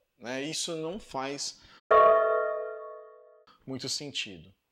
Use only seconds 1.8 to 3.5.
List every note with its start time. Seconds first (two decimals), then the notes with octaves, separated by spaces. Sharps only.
1.91 A4 B4 D#5 E5 C#6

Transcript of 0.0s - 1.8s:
Né? Isso não faz